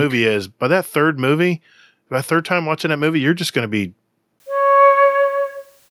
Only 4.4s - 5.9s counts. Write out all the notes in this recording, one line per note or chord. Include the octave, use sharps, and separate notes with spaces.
C#5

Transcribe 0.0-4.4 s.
movie is. By that third movie, by third time watching that movie, you're just going to be